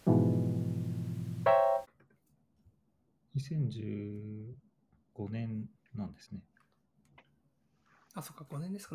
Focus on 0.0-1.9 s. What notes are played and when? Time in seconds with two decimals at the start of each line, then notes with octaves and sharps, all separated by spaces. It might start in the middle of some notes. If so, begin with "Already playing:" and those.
0.07 G#2 B2 E3 F3
1.46 C5 C#5 E5 G5 A#5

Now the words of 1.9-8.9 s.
2015年なんですね。あ、そっか、5年ですか。